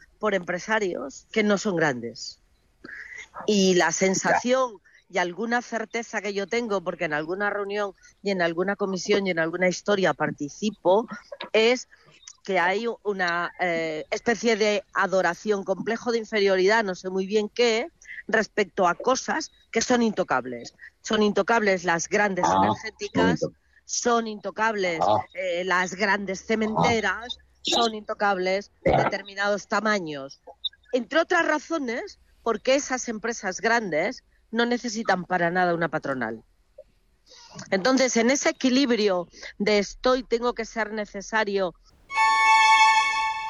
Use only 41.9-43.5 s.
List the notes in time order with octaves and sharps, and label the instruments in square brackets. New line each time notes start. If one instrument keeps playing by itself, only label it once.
[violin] A5 C#6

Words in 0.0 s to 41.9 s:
por empresarios que no son grandes. Y la sensación y alguna certeza que yo tengo, porque en alguna reunión y en alguna comisión y en alguna historia participo, es que hay una eh, especie de adoración, complejo de inferioridad, no sé muy bien qué, respecto a cosas que son intocables. Son intocables las grandes ah, energéticas, son intocables ah. eh, las grandes cementeras, son intocables determinados tamaños. Entre otras razones, porque esas empresas grandes no necesitan para nada una patronal. Entonces, en ese equilibrio de estoy, tengo que ser necesario,